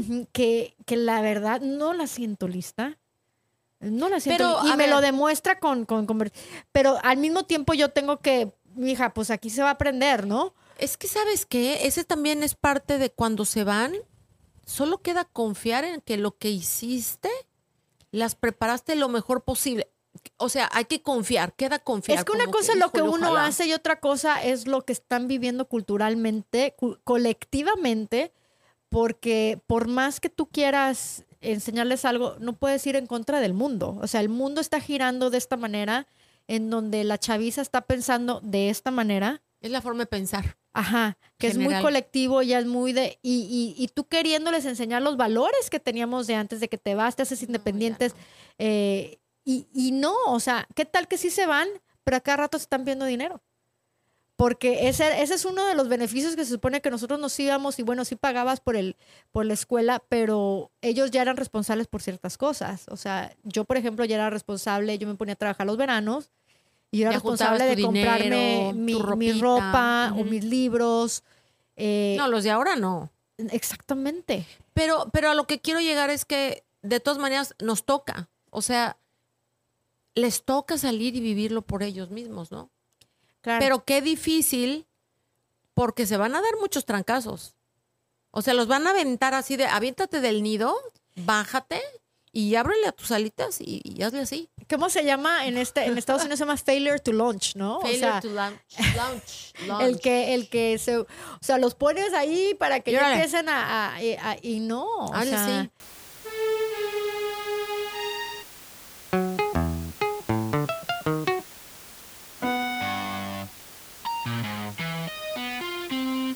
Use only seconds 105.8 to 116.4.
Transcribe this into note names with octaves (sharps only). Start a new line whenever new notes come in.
A4
G#4
A#5
F#3
G#4
E2
G#4
A2
D3
E5
F5
D#3
F#4
B3 F#5
G2
A#5
A#2
G#2
E3
D#5
B3
F4
C4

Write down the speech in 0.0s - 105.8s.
Ujú, que, que la verdad no la siento lista. No la siento Pero, y me ver. lo demuestra con, con, con- Pero al mismo tiempo yo tengo que, mija, pues aquí se va a aprender, ¿no? Es que, ¿sabes qué? Ese también es parte de cuando se van. Solo queda confiar en que lo que hiciste las preparaste lo mejor posible. O sea, hay que confiar, queda confiar. es que una cosa es lo que uno ojalá. hace y otra cosa es lo que están viviendo culturalmente, cu- colectivamente, porque por más que tú quieras enseñarles algo, no puedes ir en contra del mundo. O sea, el mundo está girando de esta manera, en donde la chaviza está pensando de esta manera. Es la forma de pensar. Ajá, que es muy colectivo, ya es muy de... Y, y, y tú queriéndoles enseñar los valores que teníamos de antes, de que te vas, te haces independientes. eh, y, y no, o sea, ¿qué tal que sí se van, pero a cada rato se están viendo dinero? Porque ese, ese es uno de los beneficios que se supone que nosotros nos íbamos y bueno, sí pagabas por, el, por la escuela, pero ellos ya eran responsables por ciertas cosas. O sea, yo, por ejemplo, ya era responsable, yo me ponía a trabajar los veranos y yo era Ya responsable de comprarme dinero, mi, ropa o mis libros. eh, No, los de ahora no. Exactamente. Pero, pero a lo que quiero llegar es que de todas maneras nos toca. O sea, les toca salir y vivirlo por ellos mismos, ¿no? Claro. Pero qué difícil porque se van a dar muchos trancazos. O sea, los van a aventar así de, aviéntate del nido, bájate y ábrele a tus alitas y, y hazle así. ¿Cómo se llama en este en Estados Unidos se llama failure to launch, ¿no? O Failure sea, to launch. Launch. el que el que se o sea, los pones ahí para que ya empiecen a, a- a- y no, o sea.